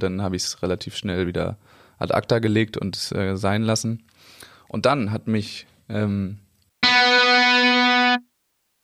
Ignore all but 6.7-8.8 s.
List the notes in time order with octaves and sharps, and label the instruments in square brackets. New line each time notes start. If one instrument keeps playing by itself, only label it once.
[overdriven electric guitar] B3